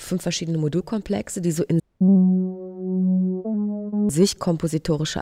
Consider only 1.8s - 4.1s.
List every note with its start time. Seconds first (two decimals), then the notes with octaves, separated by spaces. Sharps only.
2.01 F#3
2.08 G3
2.15 F#3
3.44 A3
3.54 G#3
3.92 G#3